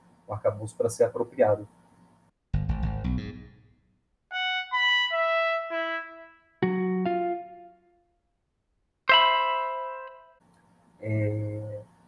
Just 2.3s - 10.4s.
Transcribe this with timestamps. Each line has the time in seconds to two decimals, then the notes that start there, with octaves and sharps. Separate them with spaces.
2.53 G1
2.69 G#1
2.83 G#1
3.04 B1
3.17 G#2
4.32 F#5
4.73 B5
5.12 E5
5.71 E4
6.63 F#3 F#4
7.06 F4 F5
9.09 C5 E5 B5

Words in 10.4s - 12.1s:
É,